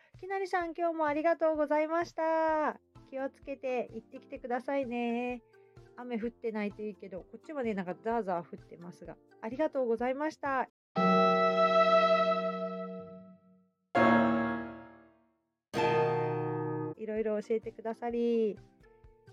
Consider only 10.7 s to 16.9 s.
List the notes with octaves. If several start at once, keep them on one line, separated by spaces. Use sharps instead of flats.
F#3 A#4 E5 G5
D#2 A#2 E4 C#5 F5
B2 D#3 F4 A5